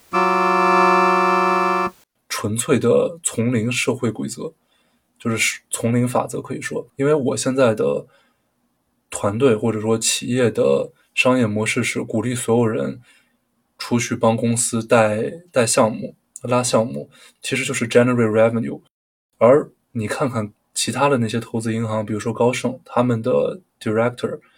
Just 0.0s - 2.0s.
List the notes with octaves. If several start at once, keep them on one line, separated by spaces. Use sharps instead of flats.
F#3 F4 D6 E6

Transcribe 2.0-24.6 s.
纯粹的丛林社会规则，就是丛林法则可以说。因为我现在的团队或者说企业的商业模式是鼓励所有人出去帮公司带带项目、拉项目，其实就是 generate revenue。而你看看其他的那些投资银行，比如说高盛，他们的 director。